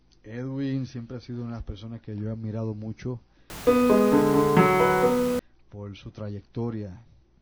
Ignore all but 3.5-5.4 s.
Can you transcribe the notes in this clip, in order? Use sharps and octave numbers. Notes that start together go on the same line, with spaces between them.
B3
G#3
D3
D3
F#3
B4
B3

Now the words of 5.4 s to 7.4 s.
por su trayectoria,